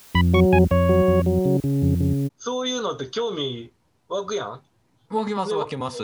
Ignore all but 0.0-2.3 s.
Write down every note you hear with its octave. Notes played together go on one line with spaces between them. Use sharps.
F2 B5
F#3 C#6
F2 G#5
F2 C#5
F#3
F2
F#3
C#3
C#3
F2
C#3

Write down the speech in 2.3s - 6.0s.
そういうのって興味湧くやん？湧きます湧きます。